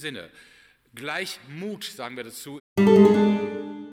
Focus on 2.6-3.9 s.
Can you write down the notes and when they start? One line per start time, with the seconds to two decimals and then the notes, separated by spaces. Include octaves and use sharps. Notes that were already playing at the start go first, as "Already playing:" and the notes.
2.77 G3
2.87 A4
2.96 G#3
3.05 G#4
3.14 D4